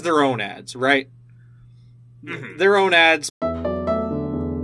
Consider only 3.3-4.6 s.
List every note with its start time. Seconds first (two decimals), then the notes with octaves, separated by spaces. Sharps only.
3.42 E2 E5
3.65 F#3 D5
3.87 A3 E5
4.10 D3
4.33 E2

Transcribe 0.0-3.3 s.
their own ads, right? Mhm. Their own ads